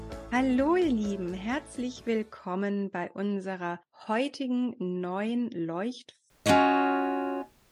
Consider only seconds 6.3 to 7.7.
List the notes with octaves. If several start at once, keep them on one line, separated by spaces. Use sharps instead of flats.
C#4 F4 F#4 C#5 D#5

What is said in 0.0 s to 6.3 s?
Hallo ihr Lieben, herzlich willkommen bei unserer heutigen neuen Leuchtfeuer.